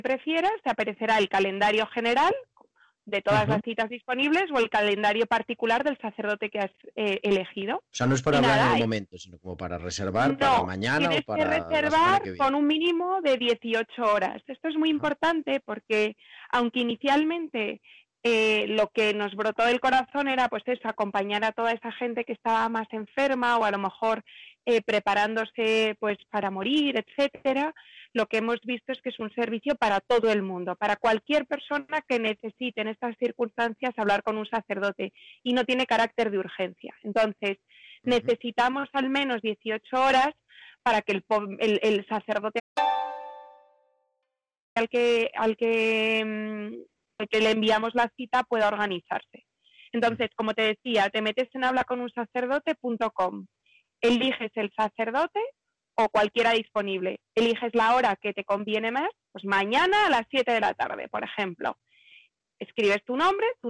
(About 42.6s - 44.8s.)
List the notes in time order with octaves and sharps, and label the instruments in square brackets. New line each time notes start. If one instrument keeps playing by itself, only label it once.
[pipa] C5 D5 G5 A5